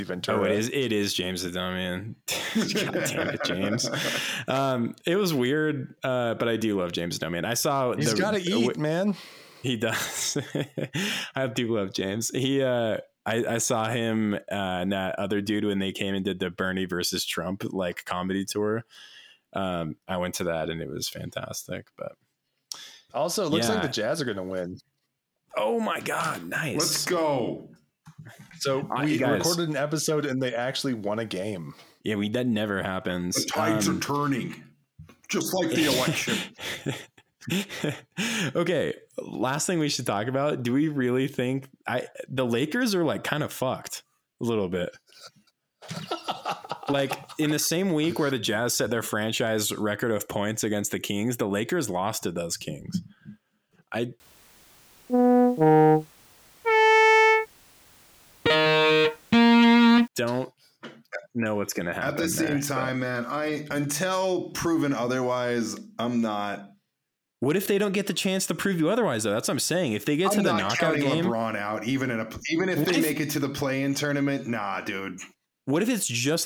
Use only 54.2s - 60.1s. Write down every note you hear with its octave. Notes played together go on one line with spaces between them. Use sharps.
B3
D#3
A4
A#4 D#5
A#3